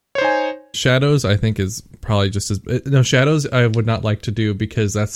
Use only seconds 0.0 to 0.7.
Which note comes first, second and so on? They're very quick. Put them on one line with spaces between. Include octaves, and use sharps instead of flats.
C#5 C5 D#4 G#5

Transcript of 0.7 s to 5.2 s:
Shadows, I think, is probably just as uh, no Shadows. I would not like to do because that's